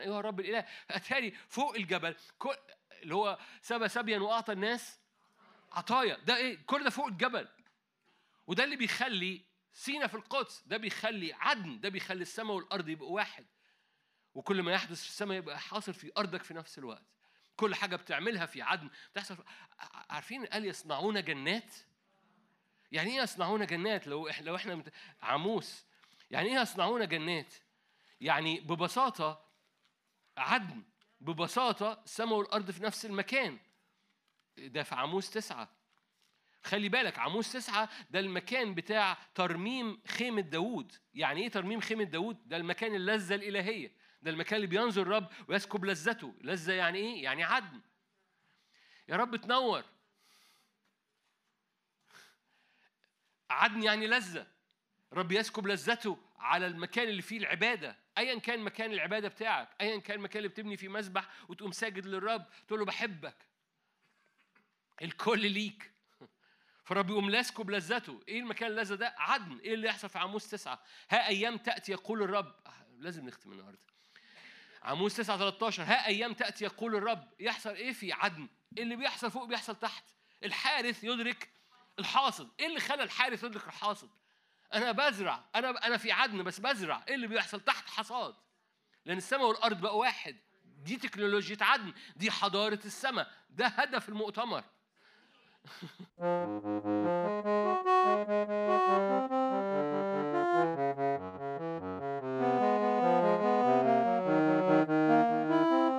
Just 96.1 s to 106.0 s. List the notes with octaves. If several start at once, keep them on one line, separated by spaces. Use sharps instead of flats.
F3
G#2
G#2
G#2
F3
G#3
G#3
F#4
F#4
G#3
G#3
G#3
F#4
G3
C4
C4
G3
D3
G3
D3
F4
E3
C#3
C#3
F#2
C#3
E3
F#2
C#3
C3
B3
G#3
B3
F3
G#3
B3
C3
A#3
F#3
D#3
F#3
D#3
D#3
A#3
D#3
E4
C4